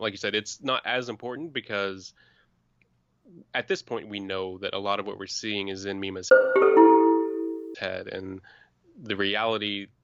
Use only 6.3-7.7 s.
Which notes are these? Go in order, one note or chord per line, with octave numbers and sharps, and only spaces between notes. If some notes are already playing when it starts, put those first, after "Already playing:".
C5
G4
A4
E4